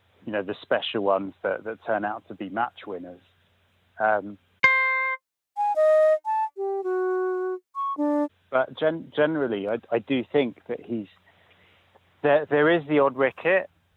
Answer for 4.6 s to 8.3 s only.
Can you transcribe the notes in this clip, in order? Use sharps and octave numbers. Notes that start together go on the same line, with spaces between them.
C5
G#5
D#5
A5
G4
F#4
C#6
D4